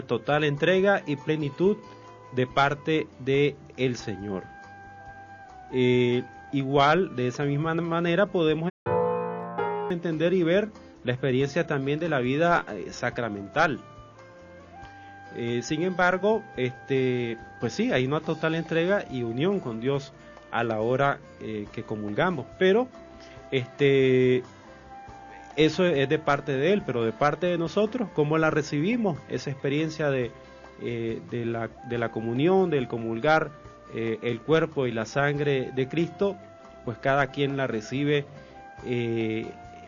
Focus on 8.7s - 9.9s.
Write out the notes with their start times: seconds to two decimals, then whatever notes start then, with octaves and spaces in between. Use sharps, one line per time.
8.86 A#2 F3 A4 B4
9.58 G#4 A#4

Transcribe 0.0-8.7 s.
total entrega y plenitud de parte de el Señor. Eh, igual, de esa misma manera podemos